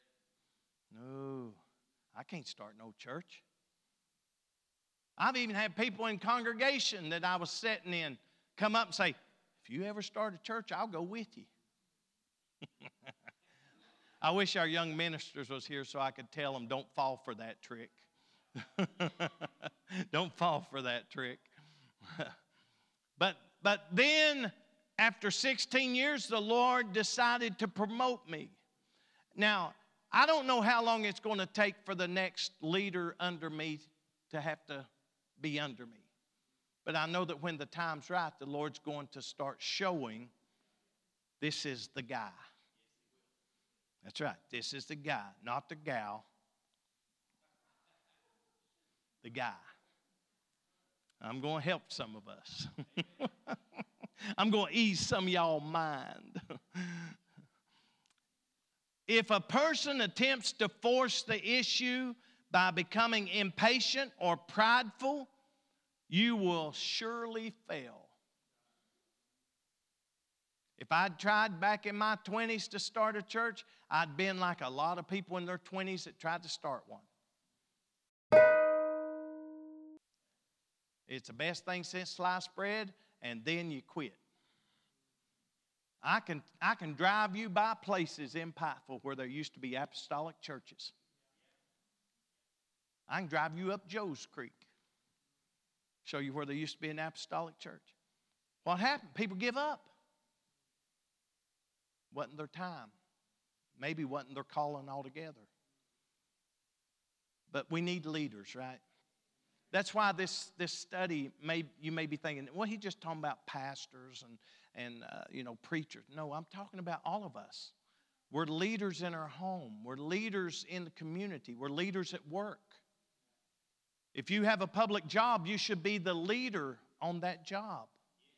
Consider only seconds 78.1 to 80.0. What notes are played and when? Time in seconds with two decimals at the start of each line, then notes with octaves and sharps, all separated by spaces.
78.32 D#4 B4